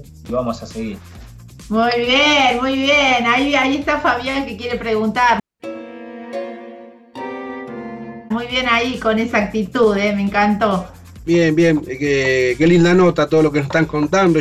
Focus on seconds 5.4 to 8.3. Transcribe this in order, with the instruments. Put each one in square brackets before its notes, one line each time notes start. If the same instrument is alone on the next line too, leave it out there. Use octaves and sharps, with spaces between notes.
[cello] A#3 B3 [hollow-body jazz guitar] E4 C#5
[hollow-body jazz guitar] F4 C#5
[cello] B3 G4 [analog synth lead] C4 [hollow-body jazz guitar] D5 A#5
[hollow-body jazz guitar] C#2 [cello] A3 F4 [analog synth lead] A#3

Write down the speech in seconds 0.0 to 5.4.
y vamos a seguir. Muy bien, muy bien. Ahí, ahí está Fabián que quiere preguntar.